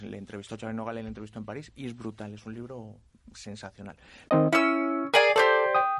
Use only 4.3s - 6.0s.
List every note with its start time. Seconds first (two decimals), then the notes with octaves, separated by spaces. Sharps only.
4.31 D#3 C4 D#5
4.53 C#4 E4 E6
5.14 G#4 A#4 D5 G#5
5.36 G4 A4 C5 D5
5.75 G5 D#6